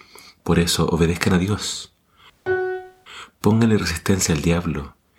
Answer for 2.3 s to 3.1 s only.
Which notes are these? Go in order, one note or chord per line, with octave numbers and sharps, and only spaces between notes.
F#4